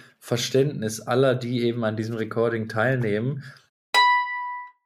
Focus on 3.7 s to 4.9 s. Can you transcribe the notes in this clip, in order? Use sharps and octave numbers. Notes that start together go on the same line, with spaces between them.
B5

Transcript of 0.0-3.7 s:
Verständnis aller, die eben an diesem Recording teilnehmen,